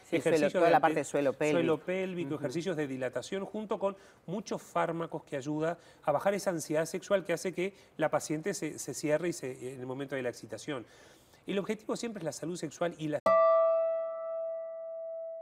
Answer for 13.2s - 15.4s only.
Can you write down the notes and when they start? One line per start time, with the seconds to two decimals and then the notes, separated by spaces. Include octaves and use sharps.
13.26 E5 D6